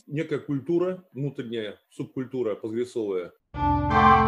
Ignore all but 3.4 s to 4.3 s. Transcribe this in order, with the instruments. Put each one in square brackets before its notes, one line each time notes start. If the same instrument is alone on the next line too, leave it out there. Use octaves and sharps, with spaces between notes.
[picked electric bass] F1 C2 [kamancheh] D4
[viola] A3 [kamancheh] A4 F#5 [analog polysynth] G5 C6 D6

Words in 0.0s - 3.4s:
некая культура, внутренняя субкультура постгрессовая.